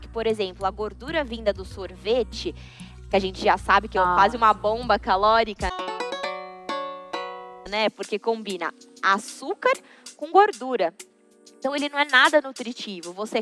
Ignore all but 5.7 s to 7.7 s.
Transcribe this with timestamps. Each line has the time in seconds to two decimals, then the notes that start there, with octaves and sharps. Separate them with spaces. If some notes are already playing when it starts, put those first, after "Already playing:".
Already playing: F#4
5.79 F#3
5.88 A4
6.00 B4
6.12 C#5
6.23 F#3 D5
6.69 D4 C#5
7.13 F#3 B4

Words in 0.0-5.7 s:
que, por exemplo, a gordura vinda do sorvete, que a gente já sabe que é quase uma bomba calórica,